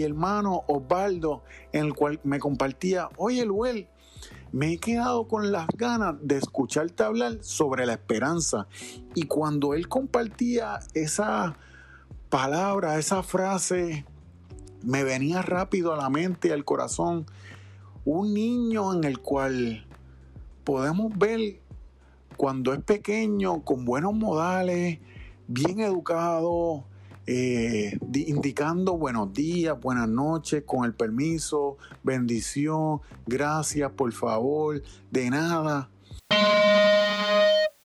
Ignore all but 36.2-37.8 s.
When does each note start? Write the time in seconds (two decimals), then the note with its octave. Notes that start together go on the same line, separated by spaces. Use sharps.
36.31 D#5 C6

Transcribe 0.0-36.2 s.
hermano Osvaldo, en el cual me compartía, oye Luel, me he quedado con las ganas de escucharte hablar sobre la esperanza. Y cuando él compartía esa palabra, esa frase, me venía rápido a la mente y al corazón un niño en el cual podemos ver cuando es pequeño, con buenos modales, bien educado, eh, indicando buenos días, buenas noches, con el permiso, bendición, gracias, por favor, de nada.